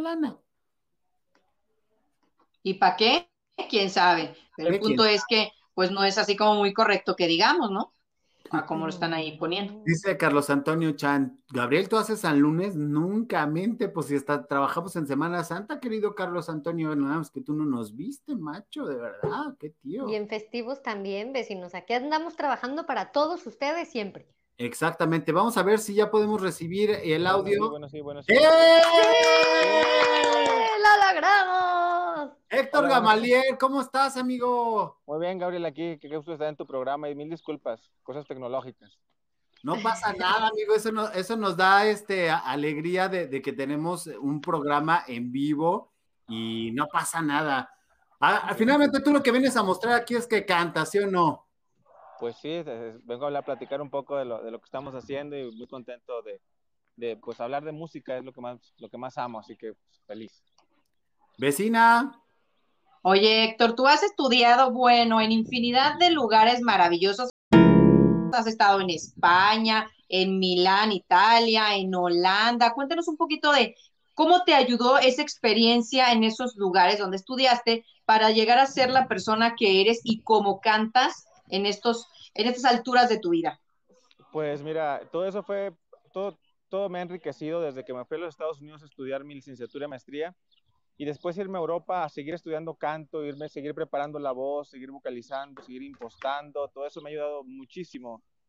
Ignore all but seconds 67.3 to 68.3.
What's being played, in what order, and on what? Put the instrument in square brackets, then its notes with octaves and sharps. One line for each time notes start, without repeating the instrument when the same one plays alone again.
[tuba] C#2 [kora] E3 A#4 [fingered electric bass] F3 A3